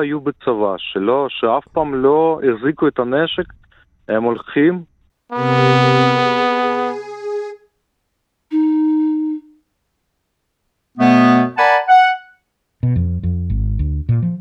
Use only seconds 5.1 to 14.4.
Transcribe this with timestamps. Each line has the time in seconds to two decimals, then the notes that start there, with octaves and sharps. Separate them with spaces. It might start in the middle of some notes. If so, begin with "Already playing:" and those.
5.32 C3 B3 G4 A#4
6.11 G#4
8.51 D#4
10.98 F#2 B2 A3 B3
11.57 A#4 D5 F#5 G#5 A5 B5
11.88 F#5
12.83 B2
12.96 F2
13.23 F2
13.50 G#1
13.79 D2
14.09 A#2
14.22 F3